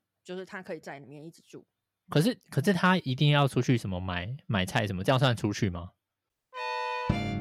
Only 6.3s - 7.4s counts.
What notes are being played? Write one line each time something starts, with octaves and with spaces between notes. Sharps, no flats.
B4 D#5 A5
F#1 G#2 F#3 D5 F5